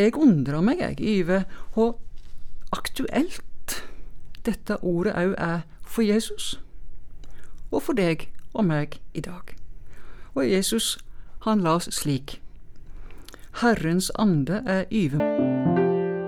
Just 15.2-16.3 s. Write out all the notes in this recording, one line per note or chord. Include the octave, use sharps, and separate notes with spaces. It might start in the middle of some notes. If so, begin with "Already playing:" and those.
Already playing: A3 D4
C3
F3
G4